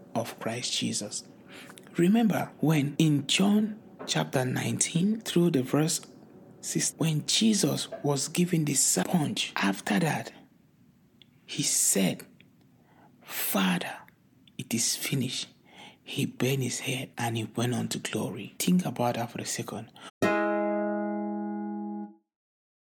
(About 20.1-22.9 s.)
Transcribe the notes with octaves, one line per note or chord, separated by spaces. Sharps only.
G#3 E4 D#5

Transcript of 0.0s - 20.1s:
of Christ Jesus. Remember when in John chapter 19 through the verse 6 when Jesus was given the sponge after that he said Father it is finished he bent his head and he went on to glory. Think about that for a second.